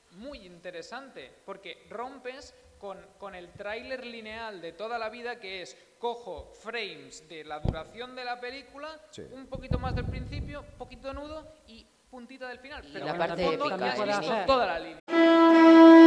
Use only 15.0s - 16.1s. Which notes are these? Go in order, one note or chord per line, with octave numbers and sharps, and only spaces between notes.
E4
E4